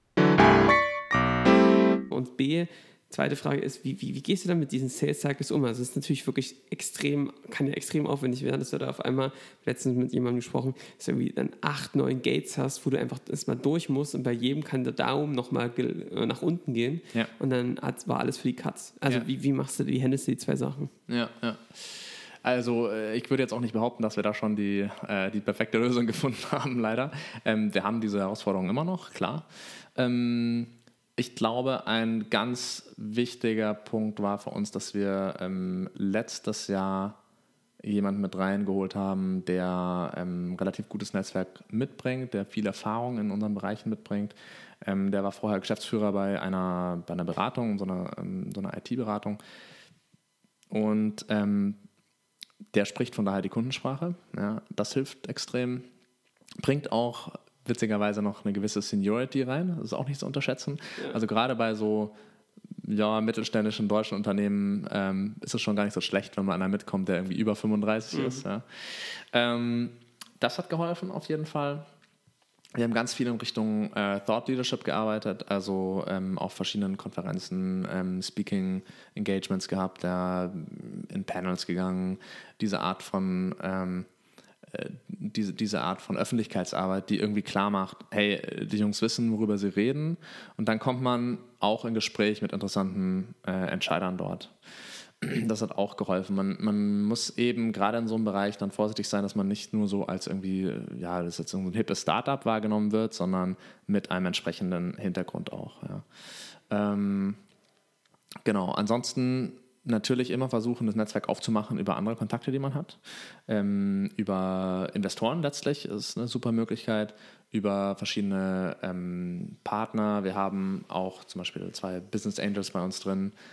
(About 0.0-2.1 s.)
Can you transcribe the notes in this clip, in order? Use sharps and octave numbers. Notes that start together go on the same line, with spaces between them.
D3 E3 F#3
C2 G2 A3 E4 G4 G#5
D5 C#6 A6 B6 C#7
B1 D6 A#6
G3 A3 C4 E4 G4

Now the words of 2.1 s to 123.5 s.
Und B, zweite Frage ist, wie, wie, wie gehst du dann mit diesen Sales Cycles um? Also es ist natürlich wirklich extrem, kann ja extrem aufwendig werden, dass du da auf einmal, letztens mit jemandem gesprochen, dass du irgendwie dann acht, neun Gates hast, wo du einfach erstmal durch musst und bei jedem kann der Daumen nochmal nach unten gehen Ja. und dann hat, war alles für die Cuts. Also Ja. wie, wie machst du, wie handelst du die zwei Sachen? Ja, ja. Also äh, ich würde jetzt auch nicht behaupten, dass wir da schon die, äh, die perfekte Lösung gefunden haben, leider. Ähm, wir haben diese Herausforderung immer noch, klar. Ähm, ich glaube, ein ganz wichtiger Punkt war für uns, dass wir ähm, letztes Jahr jemanden mit reingeholt haben, der ähm, relativ gutes Netzwerk mitbringt, der viel Erfahrung in unseren Bereichen mitbringt. Ähm, der war vorher Geschäftsführer bei einer, bei einer Beratung, so einer, ähm, so einer IT-Beratung. Und ähm, der spricht von daher die Kundensprache. Ja, das hilft extrem. Bringt auch witzigerweise noch eine gewisse Seniority rein. Das ist auch nicht zu unterschätzen. Also gerade bei so ja, mittelständischen deutschen Unternehmen ähm, ist es schon gar nicht so schlecht, wenn man einer mitkommt, der irgendwie über 35 ist. Ja. Ähm, das hat geholfen auf jeden Fall. Wir haben ganz viel in Richtung äh, Thought Leadership gearbeitet, also ähm, auf verschiedenen Konferenzen ähm, Speaking Engagements gehabt, ja, in Panels gegangen, diese Art von ähm, äh, diese, diese Art von Öffentlichkeitsarbeit, die irgendwie klar macht, hey, äh, die Jungs wissen, worüber sie reden und dann kommt man auch in Gespräch mit interessanten äh, Entscheidern dort. Das hat auch geholfen. Man, man muss eben gerade in so einem Bereich dann vorsichtig sein, dass man nicht nur so als irgendwie, äh, ja, das ist jetzt so ein hippes Startup wahrgenommen wird, sondern mit einem entsprechenden Hintergrund auch. Ja. Ähm, genau, ansonsten natürlich immer versuchen, das Netzwerk aufzumachen über andere Kontakte, die man hat. Ähm, über Investoren letztlich ist eine super Möglichkeit, über verschiedene ähm, Partner. Wir haben auch zum Beispiel zwei Business Angels bei uns drin,